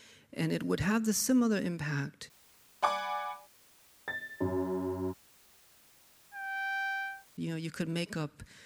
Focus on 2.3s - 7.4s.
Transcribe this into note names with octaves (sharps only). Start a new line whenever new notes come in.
D5 F#5 G#5 B5 D6
A6
F#2
G5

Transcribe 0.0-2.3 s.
and it would have the similar impact.